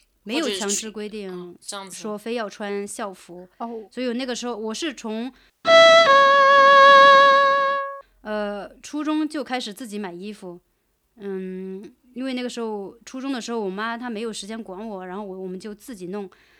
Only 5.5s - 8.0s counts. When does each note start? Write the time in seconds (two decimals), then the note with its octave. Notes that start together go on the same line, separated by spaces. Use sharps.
5.68 E5
6.12 C#5